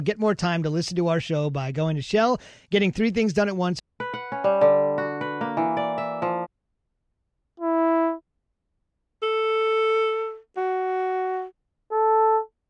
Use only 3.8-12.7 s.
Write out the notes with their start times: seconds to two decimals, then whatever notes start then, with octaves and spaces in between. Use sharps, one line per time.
4.00 B4
4.14 F#5
4.32 C#4
4.44 G3
4.61 D3
4.98 F#4
5.21 B4
5.41 A#3
5.57 E3
5.77 D5
5.98 E5
6.22 F3
7.60 E4
9.22 A4
10.57 F#4
11.92 A4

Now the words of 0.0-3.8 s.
Get more time to listen to our show by going to Shell, getting three things done at once.